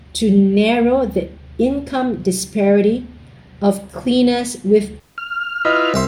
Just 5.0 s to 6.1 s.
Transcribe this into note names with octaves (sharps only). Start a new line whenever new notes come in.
F6
E4 F4 B4 D#5
C2 E5 C6